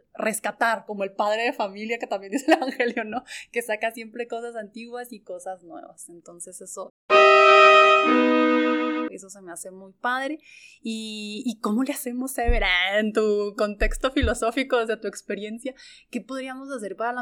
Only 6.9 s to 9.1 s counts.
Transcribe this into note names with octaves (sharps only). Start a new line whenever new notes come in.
G4 D#5 E5
B3 D#4